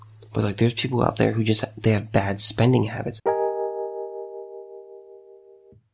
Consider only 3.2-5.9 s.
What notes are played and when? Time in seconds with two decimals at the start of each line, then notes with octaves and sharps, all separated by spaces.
3.26 G4 A#4 D#5 G#5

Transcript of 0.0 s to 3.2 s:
but like, there's people out there who just, they have bad spending habits.